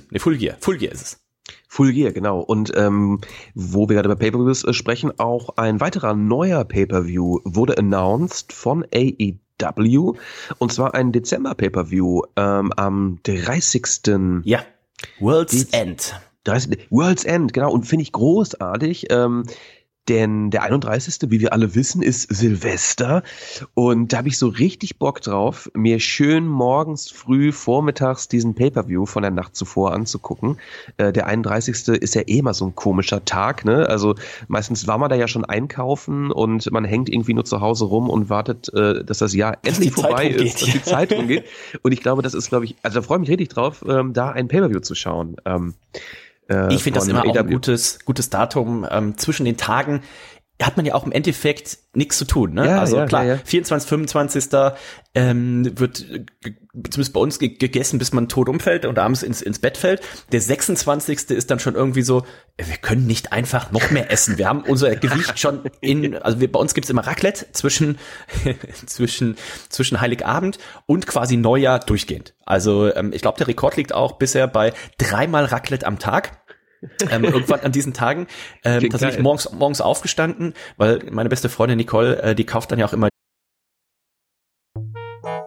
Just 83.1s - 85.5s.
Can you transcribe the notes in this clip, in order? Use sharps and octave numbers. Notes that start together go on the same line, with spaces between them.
A2
A#4
E3 A4 D#5 F#5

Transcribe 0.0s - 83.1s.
Ne, Full Gear. Full Gear ist es. Full Gear, genau. Und ähm, wo wir gerade über Pay-Per-Views äh, sprechen, auch ein weiterer neuer Pay-Per-View wurde announced von AEW. Und zwar ein Dezember-Pay-Per-View ähm, am 30. Ja, World's End. 30, World's End, genau. Und finde ich großartig. Ähm, denn der 31., wie wir alle wissen, ist Silvester. Und da habe ich so richtig Bock drauf, mir schön morgens, früh, vormittags diesen Pay-Per-View von der Nacht zuvor anzugucken. Äh, der 31. ist ja eh mal so ein komischer Tag, ne? Also meistens war man da ja schon einkaufen und man hängt irgendwie nur zu Hause rum und wartet, äh, dass das Jahr endlich vorbei ist, dass die Zeit rumgeht. Und ich glaube, das ist, glaube ich, also da freue ich mich richtig drauf, ähm, da ein Pay-Per-View zu schauen. Ähm, äh, ich finde das immer auch ein gutes, gutes Datum. Ähm, zwischen den Tagen hat man ja auch im Endeffekt nichts zu tun. Ne? Ja, also ja, klar, ja, ja. 24, 25. Ähm, wird zumindest bei uns gegessen, bis man tot umfällt und abends ins, ins Bett fällt. Der 26. ist dann schon irgendwie so, wir können nicht einfach noch mehr essen. Wir haben unser Gewicht schon in, also wir, bei uns gibt's immer Raclette zwischen, zwischen, zwischen Heiligabend und quasi Neujahr durchgehend. Also ähm, ich glaube, der Rekord liegt auch bisher bei dreimal Raclette am Tag. Ähm, irgendwann an diesen Tagen ähm, Klingt tatsächlich geil. morgens morgens aufgestanden, weil meine beste Freundin Nicole, äh, die kauft dann ja auch immer,